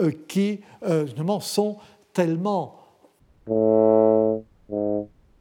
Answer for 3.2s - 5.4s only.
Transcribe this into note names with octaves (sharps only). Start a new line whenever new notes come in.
A2
G#2